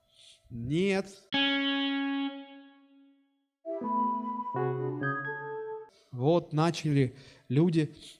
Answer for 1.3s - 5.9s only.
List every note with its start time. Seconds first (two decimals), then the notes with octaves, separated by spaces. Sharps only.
1.34 C#4
3.66 E4 G4 E5
3.81 A3 B3 B5
4.54 C3 F#4 G#4
4.74 D4 F4
5.01 C#3 D#6 G6 G#6
5.25 A4 A5 G#6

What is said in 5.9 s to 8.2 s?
вот начали люди,